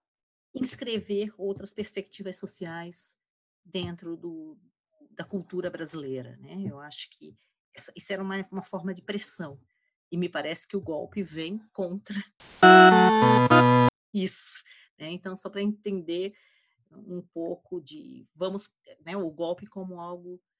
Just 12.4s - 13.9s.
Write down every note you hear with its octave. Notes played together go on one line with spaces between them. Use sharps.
F#3 E4 F#4
A3
B2
B2 D#4 F4